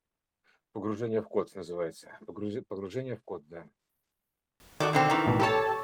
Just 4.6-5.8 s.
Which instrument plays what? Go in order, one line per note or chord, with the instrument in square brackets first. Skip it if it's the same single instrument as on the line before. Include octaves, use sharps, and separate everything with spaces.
[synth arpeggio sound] D#3 [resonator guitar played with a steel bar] F#4 A4 D5
[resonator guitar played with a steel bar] B2 D3 C4
D#3 E3
[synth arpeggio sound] A1 B2
[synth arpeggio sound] G4 A4 A5 [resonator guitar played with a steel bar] B4 C#5